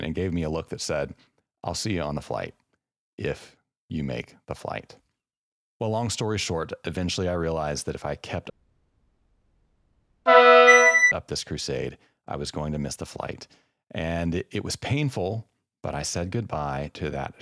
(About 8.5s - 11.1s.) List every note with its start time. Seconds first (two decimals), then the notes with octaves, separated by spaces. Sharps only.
10.27 B3 E5
10.67 B6